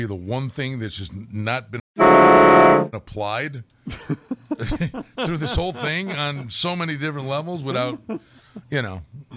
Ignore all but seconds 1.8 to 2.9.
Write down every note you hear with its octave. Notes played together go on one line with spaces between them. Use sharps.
D3 F3 F#3 G#3 A3 E4